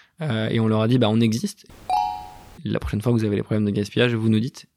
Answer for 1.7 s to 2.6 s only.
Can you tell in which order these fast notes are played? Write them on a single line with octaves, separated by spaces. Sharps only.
F#5 G#5 A#5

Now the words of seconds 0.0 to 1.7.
Euh, et on leur a dit bah on existe.